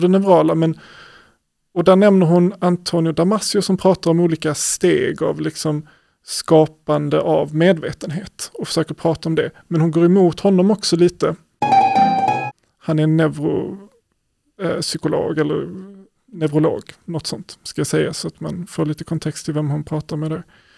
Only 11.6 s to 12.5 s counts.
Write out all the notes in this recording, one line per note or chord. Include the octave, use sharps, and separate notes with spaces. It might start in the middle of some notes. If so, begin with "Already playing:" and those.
C#3 G#5
G5
G#5
F3 G#3 C4 G5
G5
C3 G#5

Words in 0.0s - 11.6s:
det neurala. Men, och där nämner hon Antonio Damasio som pratar om olika steg av liksom skapande av medvetenhet och försöker prata om det. Men hon går emot honom också lite.